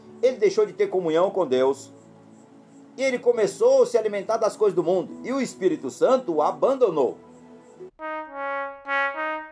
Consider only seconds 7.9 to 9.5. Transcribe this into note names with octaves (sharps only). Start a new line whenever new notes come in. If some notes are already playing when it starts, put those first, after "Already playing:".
D#4
C#4
C#4
D#4